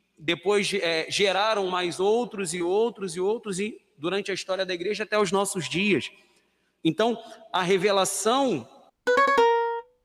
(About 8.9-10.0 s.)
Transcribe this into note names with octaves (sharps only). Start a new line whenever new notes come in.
B4
C#5
C#5
A#4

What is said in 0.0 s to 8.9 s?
depois é, geraram mais outros e outros e outros e durante a história da igreja até os nossos dias. Então, a revelação